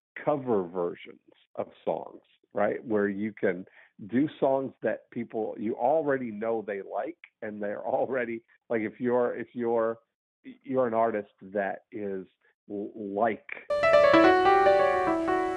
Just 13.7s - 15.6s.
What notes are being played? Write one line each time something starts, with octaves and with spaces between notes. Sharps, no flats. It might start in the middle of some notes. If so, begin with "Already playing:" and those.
Already playing: D5
E5
D5
C#5
E4
F#4
G4
D5
C#5
F#4
E4
F#4